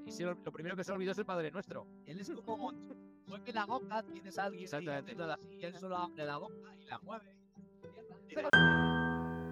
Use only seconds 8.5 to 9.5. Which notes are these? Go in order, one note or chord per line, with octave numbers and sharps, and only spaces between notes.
E2 G6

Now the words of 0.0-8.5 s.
y se lo, lo primero que se olvidó es el Padre Nuestro. Él es como mueve la boca, tienes a alguien Exactamente. y él solo abre la boca y la mueve. Pero